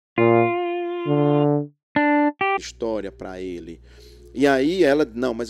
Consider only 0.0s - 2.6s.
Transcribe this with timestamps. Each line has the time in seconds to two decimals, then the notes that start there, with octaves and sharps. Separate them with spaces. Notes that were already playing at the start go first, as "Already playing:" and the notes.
0.18 A#2 F4
1.07 D3
1.96 D4
2.41 G4